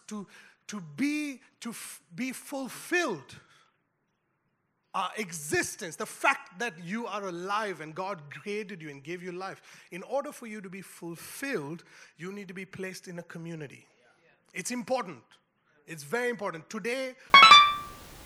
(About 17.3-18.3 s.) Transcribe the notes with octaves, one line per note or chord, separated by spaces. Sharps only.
C#6
E6
D6